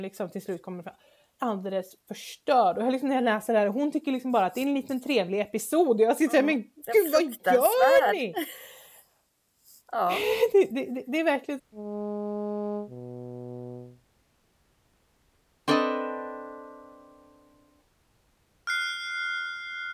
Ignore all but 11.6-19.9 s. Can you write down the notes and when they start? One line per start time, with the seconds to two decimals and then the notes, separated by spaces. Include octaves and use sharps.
11.75 G#3
12.90 B2
15.68 C4 D4 A4 B4 D5 D#5
18.67 F6 F#6 C7